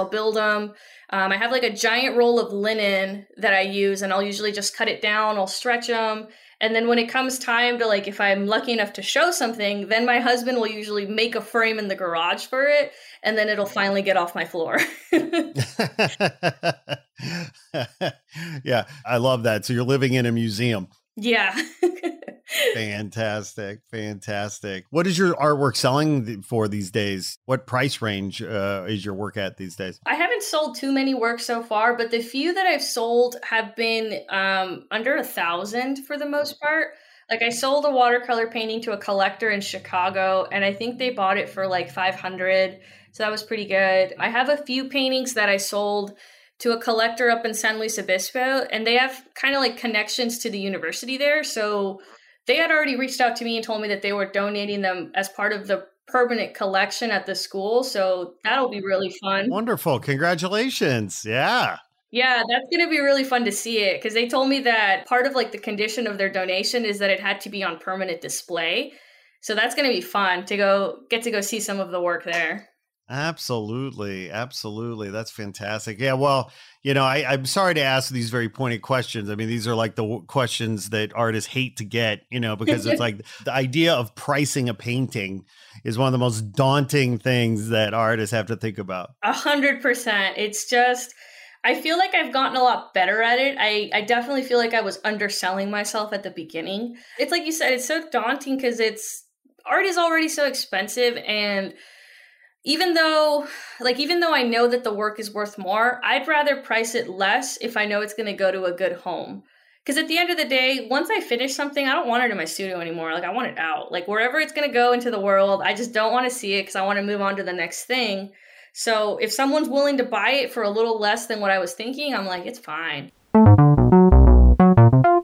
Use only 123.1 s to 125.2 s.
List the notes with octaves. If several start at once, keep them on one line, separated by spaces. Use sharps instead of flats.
A3
G#2
D3
B1
F#3
C2
B1
F#3
A#2
C3
F4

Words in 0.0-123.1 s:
I'll build them. Um, I have like a giant roll of linen that I use, and I'll usually just cut it down. I'll stretch them, and then when it comes time to like, if I'm lucky enough to show something, then my husband will usually make a frame in the garage for it, and then it'll finally get off my floor. yeah, I love that. So you're living in a museum. Yeah. fantastic. Fantastic. What is your artwork selling for these days? What price range uh, is your work at these days? I haven't sold too many works so far, but the few that I've sold have been um, under a thousand for the most part. Like I sold a watercolor painting to a collector in Chicago, and I think they bought it for like 500. So that was pretty good. I have a few paintings that I sold to a collector up in San Luis Obispo, and they have kind of like connections to the university there. So they had already reached out to me and told me that they were donating them as part of the permanent collection at the school. So that'll be really fun. Wonderful. Congratulations. Yeah. Yeah, that's going to be really fun to see it because they told me that part of like the condition of their donation is that it had to be on permanent display. So that's going to be fun to go get to go see some of the work there. Absolutely. Absolutely. That's fantastic. Yeah. Well, you know, I, am sorry to ask these very pointed questions. I mean, these are like the w- questions that artists hate to get, you know, because it's like the idea of pricing a painting is one of the most daunting things that artists have to think about. A hundred percent. It's just, I feel like I've gotten a lot better at it. I, I definitely feel like I was underselling myself at the beginning. It's like you said, it's so daunting because it's art is already so expensive and even though like even though I know that the work is worth more, I'd rather price it less if I know it's going to go to a good home. Because at the end of the day, once I finish something, I don't want it in my studio anymore. Like I want it out. Like wherever it's going to go into the world, I just don't want to see it because I want to move on to the next thing. So if someone's willing to buy it for a little less than what I was thinking, I'm like, it's fine.